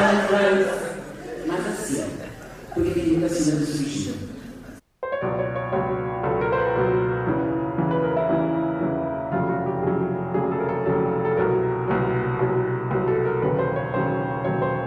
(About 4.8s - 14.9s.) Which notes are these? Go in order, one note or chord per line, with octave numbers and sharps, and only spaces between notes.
C5
C#5
C#2 B2 F#3 D5
C#5
C#5
C#2 B2 F#3 C#5
C#2 B2 F#3 A4
A#4
C5
B4
C#2 B2 F#3
E2 C#3 E3
E2 C#3 E3
B4
A#4
E4
E2 C#3 E3
E2 C#3 E3
F1 F2 C#3 F#3 F4
F#4
G4
F1 F2 C#3 F#3 G#4
F1 F2 C#3 F#3 G#4
A4
A#4
A4
F1 F2 C#3 F#3 A4
A4
C2 B2 F#3 A#4
C2 B2 F#3
C2 B2 F#3
C2 B2 F#3
A4
A#4
E1 D#2 C#3 F#3 B4
C5
C#5
E1 D#2 C#3 F#3 C5
E1 D#2 C#3 F#3 C#5
C5